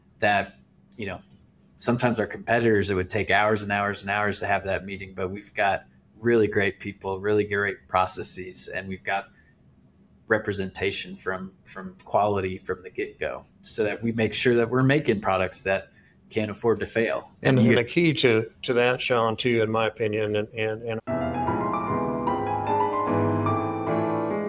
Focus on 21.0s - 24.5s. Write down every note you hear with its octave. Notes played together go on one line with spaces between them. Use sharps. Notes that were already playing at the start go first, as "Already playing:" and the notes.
F1 E2 C3 E5
F5
G#5
B1 A2 F3 G#3 B5
C6
D6
D2 C3 E3 G#3 B3 C6
G#1 G#2 G#3 C4 F4 B5
G#5
G#2 G#3 D4 A5
B5
C6
G#1 G#2 E3 B3
A2 E3 A3 C4 D6
A2 E3 A3 D4 F4
G#3